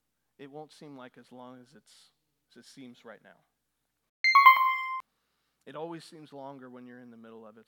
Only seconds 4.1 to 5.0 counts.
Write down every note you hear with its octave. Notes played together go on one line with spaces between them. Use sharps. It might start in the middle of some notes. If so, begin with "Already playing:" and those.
C7
C#6
C6
C6